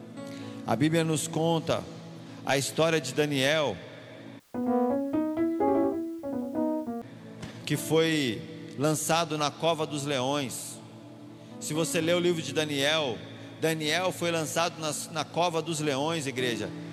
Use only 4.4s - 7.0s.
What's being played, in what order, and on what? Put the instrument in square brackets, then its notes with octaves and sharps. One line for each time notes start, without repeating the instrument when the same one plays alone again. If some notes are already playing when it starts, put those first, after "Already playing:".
[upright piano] B3
[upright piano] A#3 [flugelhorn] B3
[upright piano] C#4
D#4
E4
[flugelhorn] C#4 [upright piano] G#4
[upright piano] G4
E4
G4
E4
C#4
B3
C#4
[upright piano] B3 [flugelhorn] D#4
[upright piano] A#3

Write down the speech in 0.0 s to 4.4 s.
A Bíblia nos conta a história de Daniel